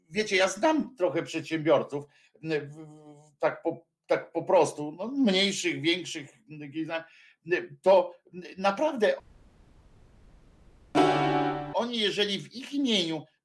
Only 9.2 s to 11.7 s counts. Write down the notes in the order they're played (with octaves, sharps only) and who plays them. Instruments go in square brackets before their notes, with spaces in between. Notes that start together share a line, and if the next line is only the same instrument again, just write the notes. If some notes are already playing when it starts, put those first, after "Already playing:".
[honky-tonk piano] D3 D#3 C#4 E4 F#4 G4